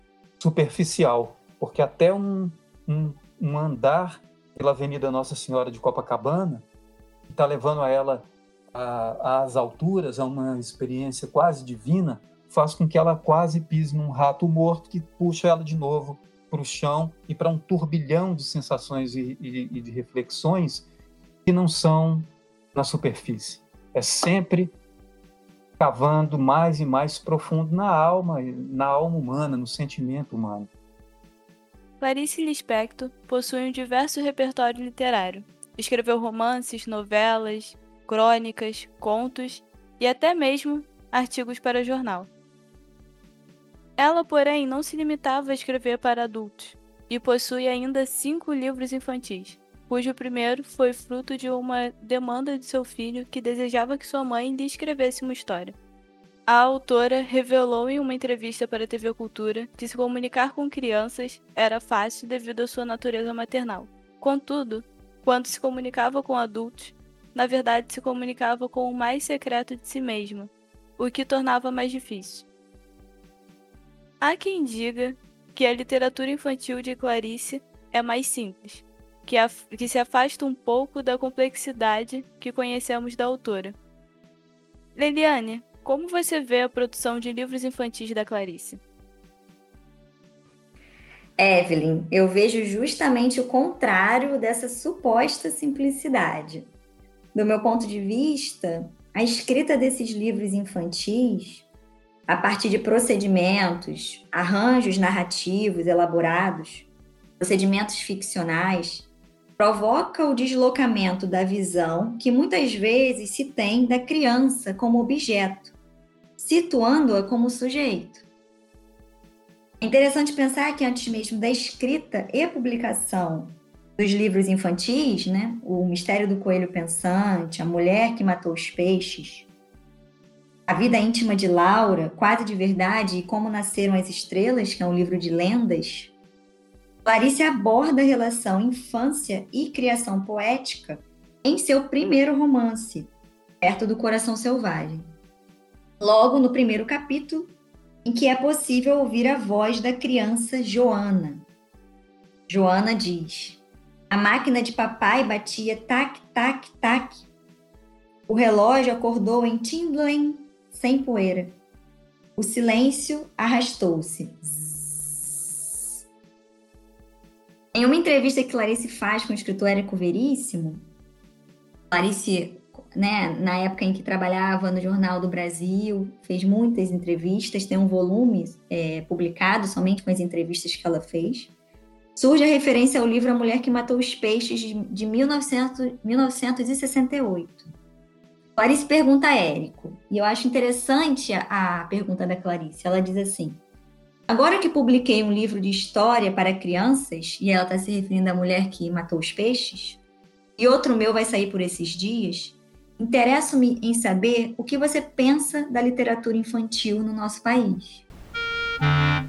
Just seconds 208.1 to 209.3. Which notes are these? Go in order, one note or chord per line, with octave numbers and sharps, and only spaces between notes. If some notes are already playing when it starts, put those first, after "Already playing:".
A#4
F2 D3 C4 D4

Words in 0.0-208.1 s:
superficial, porque até um, um, um andar pela Avenida Nossa Senhora de Copacabana, que está levando a ela às alturas, a uma experiência quase divina, faz com que ela quase pise num rato morto que puxa ela de novo para o chão e para um turbilhão de sensações e, e, e de reflexões que não são na superfície. É sempre cavando mais e mais profundo na alma, na alma humana, no sentimento humano. Clarice Lispector possui um diverso repertório literário. Escreveu romances, novelas, crônicas, contos e até mesmo artigos para jornal. Ela, porém, não se limitava a escrever para adultos e possui ainda cinco livros infantis, cujo primeiro foi fruto de uma demanda de seu filho que desejava que sua mãe lhe escrevesse uma história. A autora revelou em uma entrevista para a TV Cultura que se comunicar com crianças era fácil devido à sua natureza maternal. Contudo, quando se comunicava com adultos, na verdade se comunicava com o mais secreto de si mesma, o que tornava mais difícil. Há quem diga que a literatura infantil de Clarice é mais simples, que, que se afasta um pouco da complexidade que conhecemos da autora. Leliane, como você vê a produção de livros infantis da Clarice? Evelyn, eu vejo justamente o contrário dessa suposta simplicidade. Do meu ponto de vista, a escrita desses livros infantis, a partir de procedimentos, arranjos narrativos elaborados, procedimentos ficcionais, provoca o deslocamento da visão que muitas vezes se tem da criança como objeto, situando-a como sujeito. É interessante pensar que antes mesmo da escrita e publicação dos livros infantis, né, o Mistério do Coelho Pensante, A Mulher que Matou os Peixes, A Vida Íntima de Laura, Quase de Verdade e Como Nasceram as Estrelas, que é um livro de lendas, Clarice aborda a relação infância e criação poética em seu primeiro romance, Perto do Coração Selvagem logo no primeiro capítulo, em que é possível ouvir a voz da criança Joana. Joana diz: A máquina de papai batia tac, tac, tac. O relógio acordou em Tindlen, sem poeira. O silêncio arrastou-se. Em uma entrevista que Clarice faz com o escritor Érico Veríssimo, Clarice né, na época em que trabalhava no Jornal do Brasil, fez muitas entrevistas, tem um volume é, publicado somente com as entrevistas que ela fez. Surge a referência ao livro A Mulher que Matou os Peixes, de, de 1900, 1968. Clarice pergunta a Érico, e eu acho interessante a, a pergunta da Clarice. Ela diz assim: Agora que publiquei um livro de história para crianças, e ela está se referindo à mulher que matou os peixes, e outro meu vai sair por esses dias, Interesso-me em saber o que você pensa da literatura infantil no nosso país.